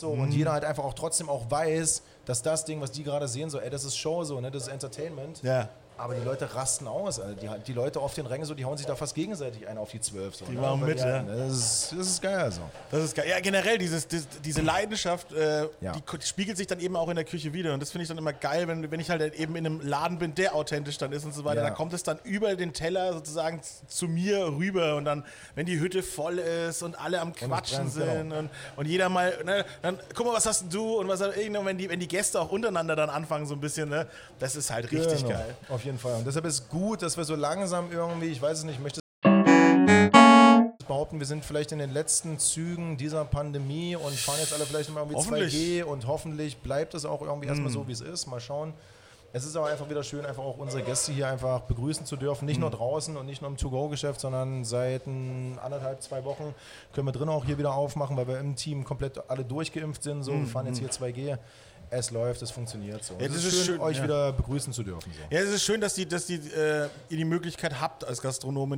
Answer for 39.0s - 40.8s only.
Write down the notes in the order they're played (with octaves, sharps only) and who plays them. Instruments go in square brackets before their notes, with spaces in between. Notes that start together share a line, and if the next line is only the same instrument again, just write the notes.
[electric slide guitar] G3 E4 C#5
[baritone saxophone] E3 [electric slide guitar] F#3 C#4 F#4
[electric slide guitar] G2 [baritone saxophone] G#3
[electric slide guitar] A3 A#3 [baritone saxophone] C#4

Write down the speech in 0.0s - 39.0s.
so Mhm. und jeder halt einfach auch trotzdem auch weiß, dass das Ding, was die gerade sehen, so, ey, das ist Show so, ne, das ist Entertainment. Ja. Aber die Leute rasten aus, Alter. Die, die Leute auf den Rängen so, die hauen sich da fast gegenseitig ein auf die zwölf. So, Die ne? machen Weil mit, die ja. Das ist, das ist geil so. Das ist geil. Ja, generell, dieses, dis- diese Leidenschaft, äh, Ja. die, die spiegelt sich dann eben auch in der Küche wieder. Und das finde ich dann immer geil, wenn, wenn ich halt eben in einem Laden bin, der authentisch dann ist und so weiter. Ja. Dann kommt es dann über den Teller sozusagen zu mir rüber. Und dann, wenn die Hütte voll ist und alle am Quatschen brennt, sind genau. und, und jeder mal, ne, dann guck mal, was hast du? Und was hat irgendwann, wenn die, wenn die Gäste auch untereinander dann anfangen, so ein bisschen, ne, das ist halt richtig Genau, geil. Auf jeden Fall. Und deshalb ist gut, dass wir so langsam irgendwie, ich weiß es nicht, ich möchte